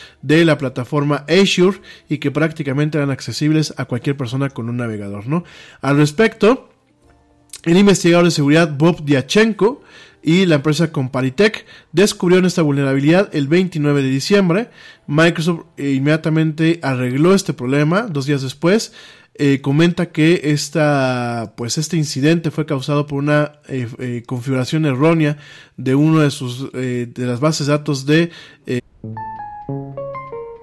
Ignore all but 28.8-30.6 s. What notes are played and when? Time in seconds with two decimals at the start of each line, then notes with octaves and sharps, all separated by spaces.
29.04 A2
29.17 A5
29.39 G#5
29.69 C#3
29.97 C#5
30.15 C6
30.32 A#4